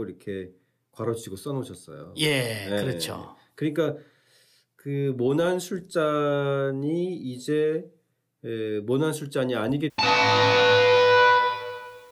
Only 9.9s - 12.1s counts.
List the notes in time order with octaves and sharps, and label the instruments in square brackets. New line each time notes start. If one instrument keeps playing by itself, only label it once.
[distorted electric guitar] B4 A5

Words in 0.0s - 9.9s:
이렇게 괄호치고 써놓으셨어요. 예, 네. 그렇죠. 그러니까 그 모난 술잔이 이제 에, 모난 술잔이 아니게